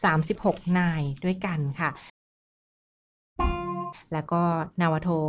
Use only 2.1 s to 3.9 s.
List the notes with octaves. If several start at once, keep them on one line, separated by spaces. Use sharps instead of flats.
D3 F#3 F4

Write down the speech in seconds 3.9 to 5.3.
แล้วก็นาวโท